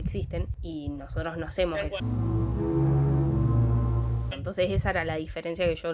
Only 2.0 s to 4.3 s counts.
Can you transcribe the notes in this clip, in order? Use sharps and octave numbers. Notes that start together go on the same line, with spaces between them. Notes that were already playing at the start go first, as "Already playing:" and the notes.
Already playing: B1 A2
E3
C#2 C#3
B1 A#2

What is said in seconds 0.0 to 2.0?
existen y nosotros no hacemos eso.